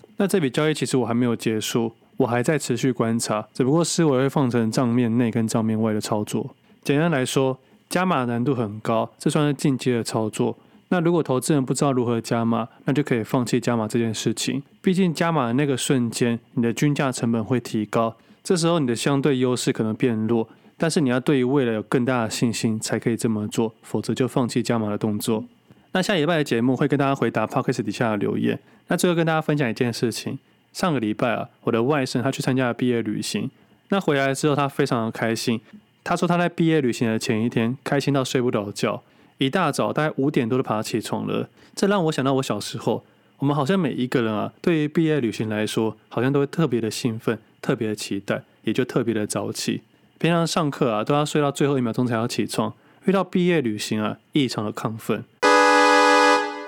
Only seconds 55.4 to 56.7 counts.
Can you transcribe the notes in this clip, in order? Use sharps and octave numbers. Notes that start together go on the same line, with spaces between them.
D4 G#4 B4